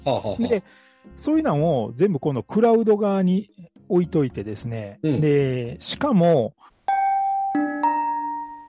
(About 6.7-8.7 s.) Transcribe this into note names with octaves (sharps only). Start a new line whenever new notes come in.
G5
D4
A#5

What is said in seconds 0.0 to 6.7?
はあはあ、で、そういうのを全部このクラウド側に置いといてですね。うん、で、しかも、